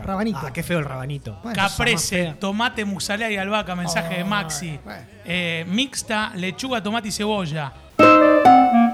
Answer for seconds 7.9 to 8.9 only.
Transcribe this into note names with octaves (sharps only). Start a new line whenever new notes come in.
D#4 C5 E6
D5
C4 F#5
A#3